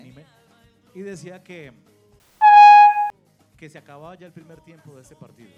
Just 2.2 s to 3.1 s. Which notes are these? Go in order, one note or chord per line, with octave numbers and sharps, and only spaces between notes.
G#5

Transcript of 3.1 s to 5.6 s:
que se acababa ya el primer tiempo de este partido.